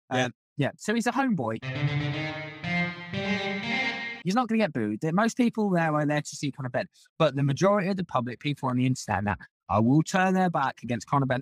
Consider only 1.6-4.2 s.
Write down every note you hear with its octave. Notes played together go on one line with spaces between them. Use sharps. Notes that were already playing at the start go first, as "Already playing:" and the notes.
C3
D3
D3
D3
D#3
F3
G3
G#3
G3
A#3
C4
A#3